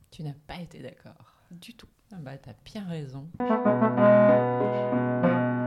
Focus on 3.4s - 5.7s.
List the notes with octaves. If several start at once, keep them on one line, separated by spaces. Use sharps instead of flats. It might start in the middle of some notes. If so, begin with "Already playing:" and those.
Already playing: B3
A3
B2 G#3
A3
B2 G#3
B3
G#3
B2
B2 F3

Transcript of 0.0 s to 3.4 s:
Tu n'as pas été d'accord Du tout. Ah bah, tu as bien raison.